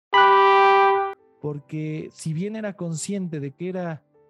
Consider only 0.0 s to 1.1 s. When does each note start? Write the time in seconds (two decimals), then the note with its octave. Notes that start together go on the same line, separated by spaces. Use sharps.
0.14 G4 B5 F#6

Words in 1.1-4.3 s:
Porque si bien era consciente de que era